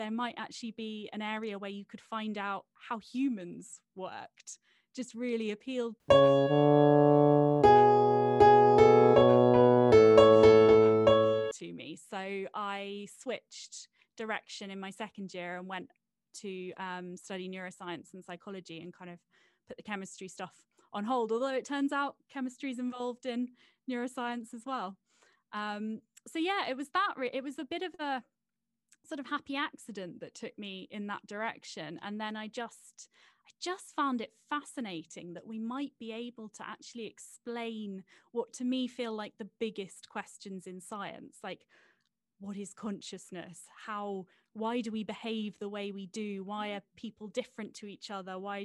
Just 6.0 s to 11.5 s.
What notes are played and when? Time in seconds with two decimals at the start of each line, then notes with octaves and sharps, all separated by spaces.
6.10 C#3 C#5
6.49 D3
7.63 B2 G#4
8.40 G#4
8.78 A4
9.15 B2 C#5
9.54 B4
9.92 A2 A4
10.18 C#5
10.43 A4
10.69 A4
11.07 C#5